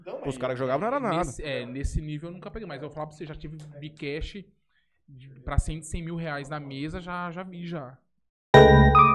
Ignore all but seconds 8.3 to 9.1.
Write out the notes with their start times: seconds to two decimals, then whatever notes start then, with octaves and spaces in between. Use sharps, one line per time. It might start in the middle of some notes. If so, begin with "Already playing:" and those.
8.54 C#2 G#3 A3 B4 G5 A#6
8.95 D6 D#6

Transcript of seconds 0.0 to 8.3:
Os caras que jogavam não era nada. Nesse, é, nesse nível eu nunca peguei, mas eu falar pra você, já tive Bcash pra 100, 100 mil reais na mesa, já, já vi já.